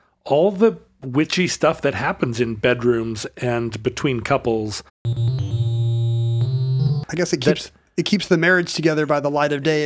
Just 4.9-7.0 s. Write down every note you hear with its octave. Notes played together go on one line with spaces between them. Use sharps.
A#2
A#2
C3
G2
A#2
C3
D#3
D3